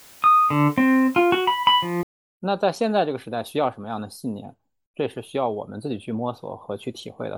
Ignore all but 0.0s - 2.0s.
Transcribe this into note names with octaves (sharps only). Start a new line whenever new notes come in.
D#6
D3
C4
F4
F#4
B5
B5
F3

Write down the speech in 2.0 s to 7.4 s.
那在现在这个时代，需要什么样的信念？这是需要我们自己去摸索和去体会的。